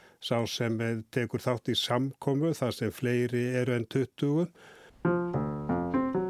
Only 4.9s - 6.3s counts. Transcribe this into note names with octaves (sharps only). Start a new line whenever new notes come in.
F3
D2
F2
C4
F#3